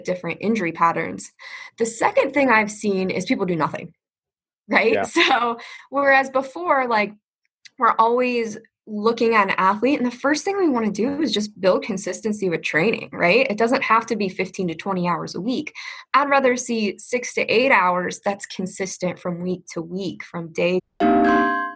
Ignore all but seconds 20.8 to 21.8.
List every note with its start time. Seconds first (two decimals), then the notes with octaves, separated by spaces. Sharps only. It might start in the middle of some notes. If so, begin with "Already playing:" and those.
21.00 A#3 C4 D4 D#4 G4 F5
21.25 C6 G6 G#6